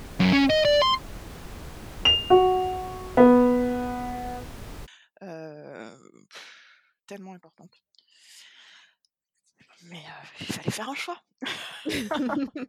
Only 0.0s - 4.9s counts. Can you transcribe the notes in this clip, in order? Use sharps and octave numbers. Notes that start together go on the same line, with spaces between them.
F#2
C#4
D#5
D5
C6
F7
F#4
B3